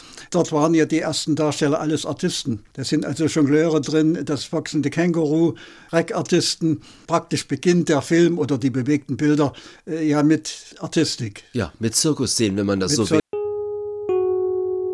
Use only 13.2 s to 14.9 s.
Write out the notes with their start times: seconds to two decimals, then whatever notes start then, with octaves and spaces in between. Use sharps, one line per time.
13.33 G#4
14.09 F#4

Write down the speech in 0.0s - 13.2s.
Dort waren ja die ersten Darsteller alles Artisten. Da sind also Jongleure drin, das boxende Känguru, Reck-Artisten. Praktisch beginnt der Film oder die bewegten Bilder äh, ja mit Artistik. Ja, mit Zirkusszenen, wenn man das mit so will.